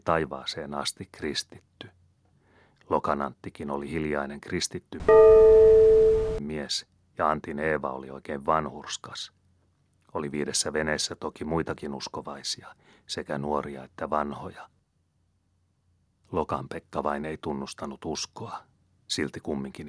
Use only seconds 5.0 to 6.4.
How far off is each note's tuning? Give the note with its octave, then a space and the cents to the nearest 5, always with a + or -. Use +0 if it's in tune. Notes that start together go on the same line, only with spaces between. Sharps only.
A4 +0 E5 -45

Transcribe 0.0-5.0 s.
taivaaseen asti kristitty. Lokananttikin oli hiljainen kristitty